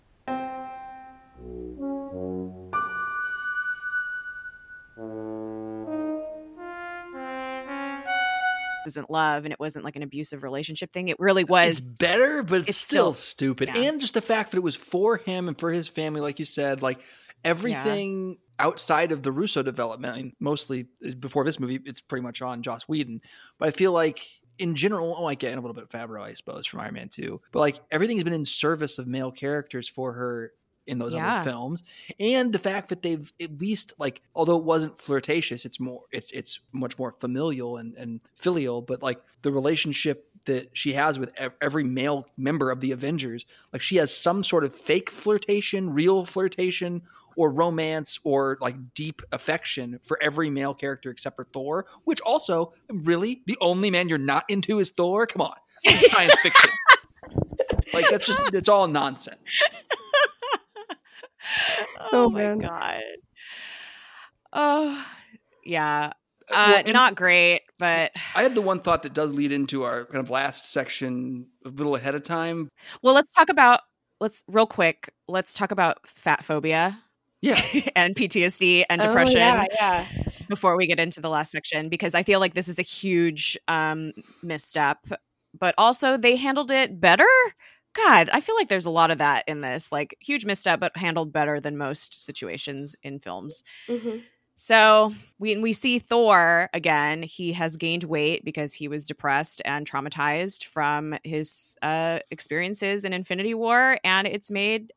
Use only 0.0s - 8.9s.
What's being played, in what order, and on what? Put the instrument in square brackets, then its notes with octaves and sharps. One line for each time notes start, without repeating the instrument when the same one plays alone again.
[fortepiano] C4
[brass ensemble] B1
C#4
F#2
[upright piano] D6 [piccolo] F#6
[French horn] A2
D#4
[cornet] F4
C4
C#4
F#5
F#5